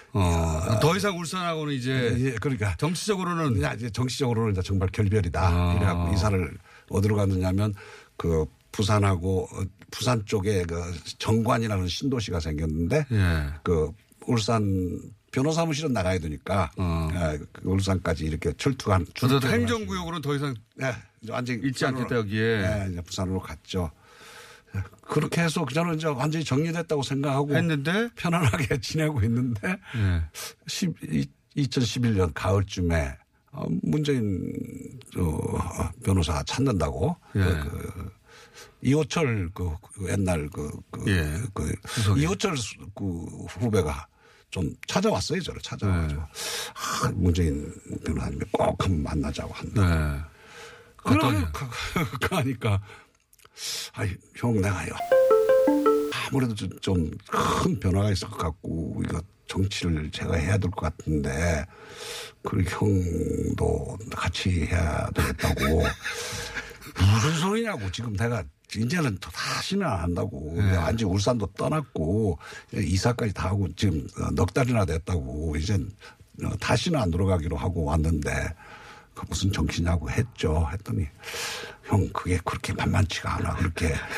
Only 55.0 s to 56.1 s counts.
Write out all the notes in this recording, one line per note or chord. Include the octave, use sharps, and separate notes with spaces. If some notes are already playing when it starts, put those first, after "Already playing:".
Already playing: F5
C5
A4
C5
D4
A4